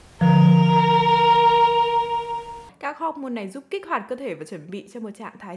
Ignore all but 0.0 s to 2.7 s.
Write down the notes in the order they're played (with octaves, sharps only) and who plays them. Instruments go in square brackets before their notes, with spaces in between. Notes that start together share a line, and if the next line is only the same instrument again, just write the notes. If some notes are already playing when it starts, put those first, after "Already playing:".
[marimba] D3 F3 [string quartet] A#4